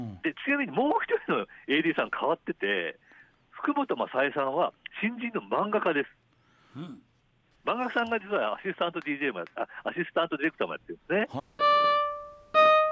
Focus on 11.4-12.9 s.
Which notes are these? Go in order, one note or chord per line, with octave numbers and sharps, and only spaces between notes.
D5
D#5